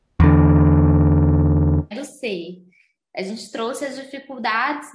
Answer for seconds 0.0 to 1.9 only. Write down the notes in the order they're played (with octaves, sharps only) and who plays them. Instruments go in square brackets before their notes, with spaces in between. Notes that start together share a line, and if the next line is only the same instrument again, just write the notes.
[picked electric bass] E2 D3